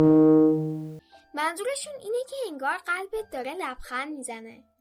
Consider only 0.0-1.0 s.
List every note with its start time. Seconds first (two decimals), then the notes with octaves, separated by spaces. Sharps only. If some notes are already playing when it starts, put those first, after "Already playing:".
Already playing: D#3